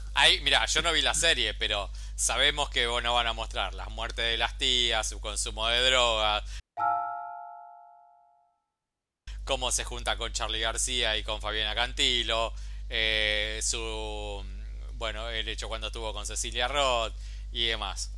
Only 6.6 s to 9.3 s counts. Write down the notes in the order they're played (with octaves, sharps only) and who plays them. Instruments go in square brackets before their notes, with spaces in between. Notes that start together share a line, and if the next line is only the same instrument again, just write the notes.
[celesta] F5 G#5 A5 E6 F6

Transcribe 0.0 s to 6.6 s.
Ahí, mira, yo no vi la serie, pero sabemos que bueno, van a mostrar las muertes de las tías, su consumo de drogas,